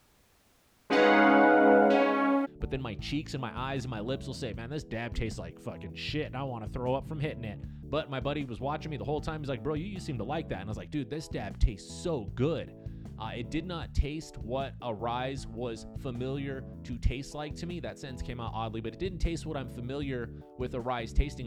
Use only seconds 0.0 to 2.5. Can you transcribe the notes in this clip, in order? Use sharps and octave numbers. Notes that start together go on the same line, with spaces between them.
G#3 C#4 D#4 B4 F5 F#5
C#4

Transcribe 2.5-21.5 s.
But then my cheeks and my eyes and my lips will say, Man, this dab tastes like fucking shit. I want to throw up from hitting it. But my buddy was watching me the whole time. He's like, Bro, you, you seem to like that. And I was like, Dude, this dab tastes so good. Uh, it did not taste what Arise was familiar to taste like to me. That sentence came out oddly, but it didn't taste what I'm familiar with Arise tasting